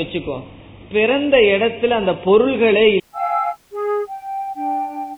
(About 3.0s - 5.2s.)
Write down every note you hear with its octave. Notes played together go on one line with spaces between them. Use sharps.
F5 G5 G#5 E6
G#4
G5
D4 G5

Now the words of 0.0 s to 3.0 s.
வச்சுக்கோ. பிறந்த இடத்துல அந்த பொருள்களே